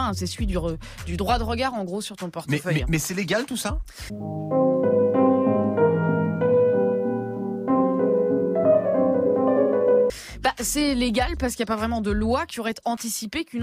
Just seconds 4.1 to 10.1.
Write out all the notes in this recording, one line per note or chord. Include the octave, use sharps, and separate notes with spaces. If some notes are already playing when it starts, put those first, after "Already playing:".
Already playing: G#2
D#3
F#3 C4 C5
G#2 B4
G3 C4 C5
G#2
E3 A#4
G#2
A#2 B4
G3
A#2
G3
F#2 C4 C5
G#3 B4
F#2
E5
F#2 D#5
D5
C#5
G2 C4 C5
B4
G#3
C4 C5
D5
G#3 C#4 C#5
B4
G#3 B4